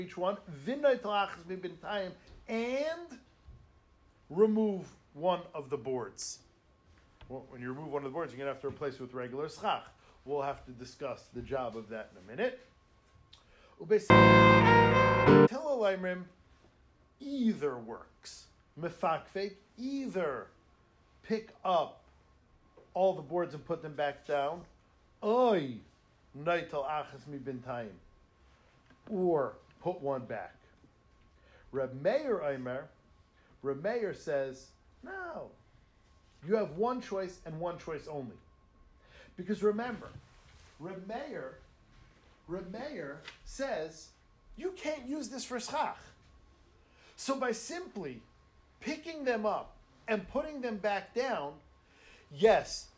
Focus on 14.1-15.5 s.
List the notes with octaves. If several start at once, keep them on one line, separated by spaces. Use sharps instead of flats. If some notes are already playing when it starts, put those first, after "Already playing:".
Already playing: A1 A2 F#3 C5
A#4
C5
D3 G3 A#3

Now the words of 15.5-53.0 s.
Hillel Leimrim, either works. Mefakvik, either pick up all the boards and put them back down. Achas mi bintayim. Or put one back. Reb Meir Eimer, Reb Meir says, no. You have one choice and one choice only. Because remember, Reb Meir, Reb Meir says, you can't use this for schach. So by simply picking them up and putting them back down, yes,